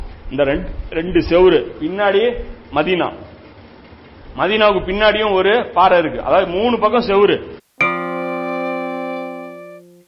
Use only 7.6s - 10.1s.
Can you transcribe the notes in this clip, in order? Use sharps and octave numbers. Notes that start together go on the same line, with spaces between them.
F3 C4 D5 D7